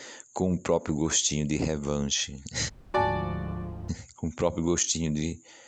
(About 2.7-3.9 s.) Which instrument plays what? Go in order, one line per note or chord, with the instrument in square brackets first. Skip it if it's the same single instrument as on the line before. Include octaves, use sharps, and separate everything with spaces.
[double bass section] D2 G#2 F3 [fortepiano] F#4 D5 [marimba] G#5 A5 A6